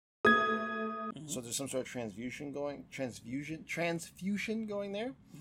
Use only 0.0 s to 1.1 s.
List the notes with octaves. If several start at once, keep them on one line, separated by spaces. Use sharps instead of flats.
A3 D#6 G#6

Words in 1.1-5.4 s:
Mm-hmm. So there's some sort of transfusion going, transfusion, transfusion going there.